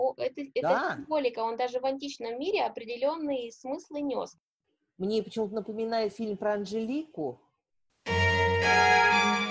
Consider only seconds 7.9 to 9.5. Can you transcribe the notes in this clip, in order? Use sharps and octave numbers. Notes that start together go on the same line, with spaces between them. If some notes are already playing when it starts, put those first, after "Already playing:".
F#2 A#4
G#4 A#4 F#5 G#5
G#3 D6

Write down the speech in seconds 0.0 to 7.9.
это, да. это символика, он даже в античном мире определенные смыслы нес. Мне почему-то напоминает фильм про Анжелику,